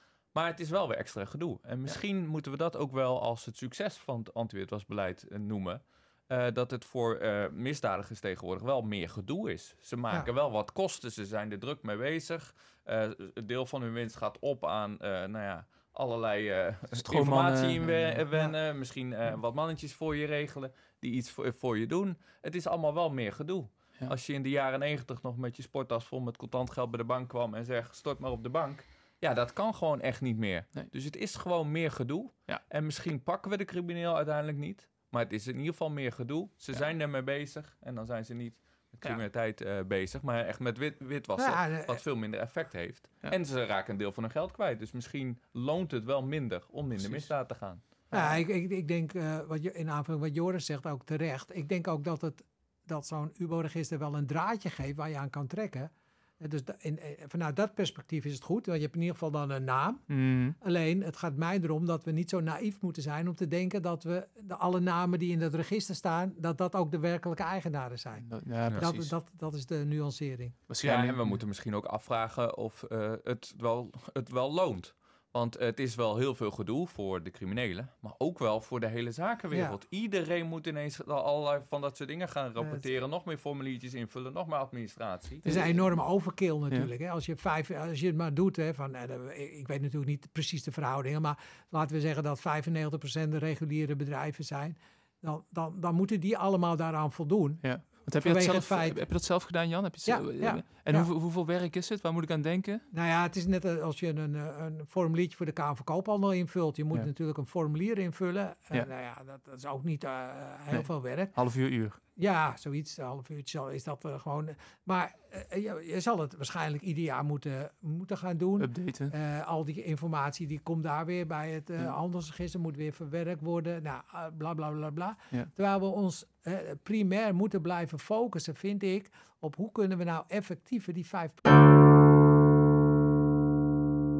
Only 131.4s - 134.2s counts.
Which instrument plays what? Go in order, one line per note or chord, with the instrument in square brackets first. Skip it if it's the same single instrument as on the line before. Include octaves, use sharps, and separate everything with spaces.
[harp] D2 D3 G6